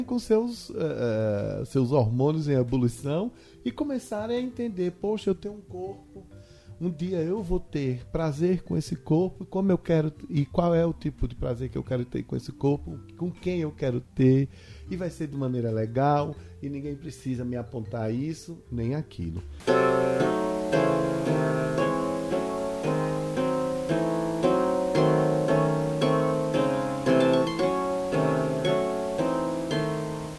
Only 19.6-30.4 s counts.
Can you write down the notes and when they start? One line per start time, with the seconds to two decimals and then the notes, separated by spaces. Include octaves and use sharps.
19.67 C3 F#3 C4 A4
20.20 F#3 A3 D#4
20.72 C#3 E3 A3 C5
21.25 C3 D#3 A3
21.78 E3 G#3 C4 C#5
22.31 F#3 A3 C#4
22.83 D#3 G#3 C4 D#5
23.36 F#3 C4 D#4
23.89 E3 A3 D#4
24.43 F#3 C4 D#4
24.95 D#3 F#3 A3 C4 C6
25.48 D#3 A3 C#4
26.01 D#3 A3 C4 C#6
26.54 C#3 G#3 C4 D#4
27.06 C3 E3 A3 C4 C6
27.20 A5
27.33 C#6
27.47 C6
27.59 F#3 C#4 C#6
28.12 C3 D#3 A3 C#4
28.65 F#3 A3 C#4 C#6
29.18 E3 C4 D#4
29.71 D#3 A3 D#4 C6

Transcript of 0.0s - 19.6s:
com seus, uh, seus hormônios em ebulição e começarem a entender: poxa, eu tenho um corpo, um dia eu vou ter prazer com esse corpo, como eu quero e qual é o tipo de prazer que eu quero ter com esse corpo, com quem eu quero ter, e vai ser de maneira legal e ninguém precisa me apontar isso nem aquilo.